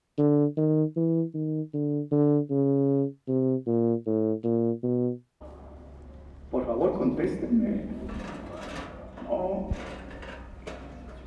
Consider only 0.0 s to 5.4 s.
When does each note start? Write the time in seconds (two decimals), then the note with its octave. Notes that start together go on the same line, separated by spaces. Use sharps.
0.18 D3
0.57 D#3
0.96 E3
1.34 D#3
1.74 D3
2.12 D3
2.50 C#3
3.28 C3
3.67 A#2
4.06 A2
4.44 A#2
4.83 B2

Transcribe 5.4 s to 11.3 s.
Por favor, contéstenme.